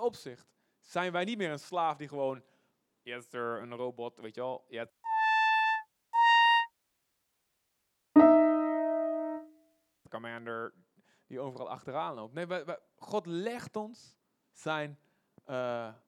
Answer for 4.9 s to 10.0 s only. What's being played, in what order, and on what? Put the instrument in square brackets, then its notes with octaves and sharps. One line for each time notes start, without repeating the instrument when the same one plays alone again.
[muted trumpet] A5
A#5
[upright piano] D#4 E5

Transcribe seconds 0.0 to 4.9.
opzicht zijn wij niet meer een slaaf die gewoon, yes er een robot, weet je wel, yes